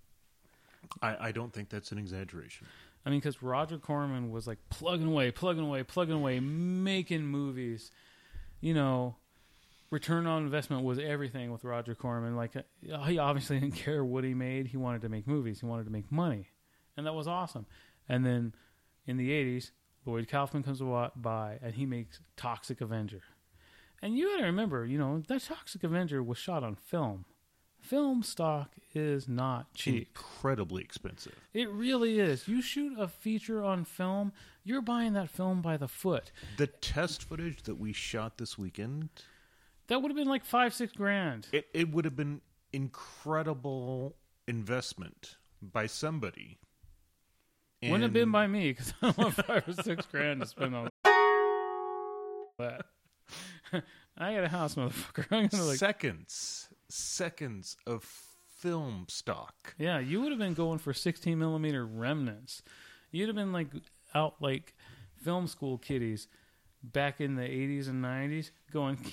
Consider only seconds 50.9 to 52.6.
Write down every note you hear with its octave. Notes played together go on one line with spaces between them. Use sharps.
F#4 G#4 A#5 D#6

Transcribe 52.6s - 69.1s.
that. I got a house, motherfucker. I'm gonna like, seconds, seconds of film stock. yeah, you would have been going for 16 millimeter remnants. You'd have been like out like film school kiddies back in the 80s and 90s, going,